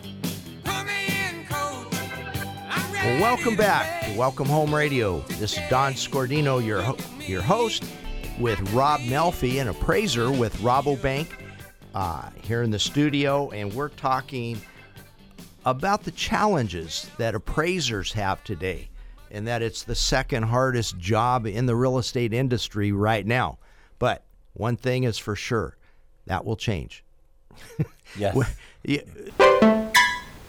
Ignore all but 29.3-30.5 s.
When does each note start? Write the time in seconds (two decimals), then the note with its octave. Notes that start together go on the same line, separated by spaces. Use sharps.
29.40 G4 B4 C5 D5 C6
29.62 A3
29.94 B5 C6 G#6 A6 B6 C#7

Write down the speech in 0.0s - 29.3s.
Put me in cold. I'm ready Well, welcome back play. To Welcome Home Radio. This is Don Scordino, your ho- your host, with Rob Melfi, an appraiser with Rabobank, uh, here in the studio, and we're talking about the challenges that appraisers have today, and that it's the second hardest job in the real estate industry right now. But one thing is for sure, that will change. Yes.